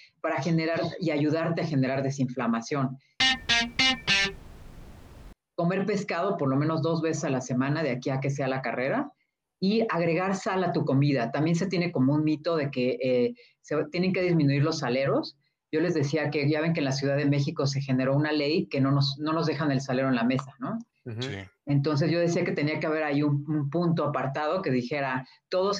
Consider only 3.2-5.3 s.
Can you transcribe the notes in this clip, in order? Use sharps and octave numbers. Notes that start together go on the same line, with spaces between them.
C4
A#3
C4
G3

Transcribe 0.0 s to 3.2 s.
para generar y ayudarte a generar desinflamación.